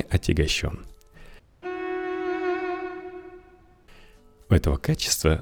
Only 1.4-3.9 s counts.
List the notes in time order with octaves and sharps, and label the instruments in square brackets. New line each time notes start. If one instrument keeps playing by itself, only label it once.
[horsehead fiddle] E4 F#4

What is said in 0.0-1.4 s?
отягощен.